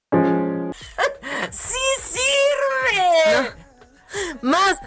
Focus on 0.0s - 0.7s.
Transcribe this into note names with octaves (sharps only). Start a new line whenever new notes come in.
F3 G#3 C#4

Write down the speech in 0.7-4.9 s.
¡Sí sirve! Más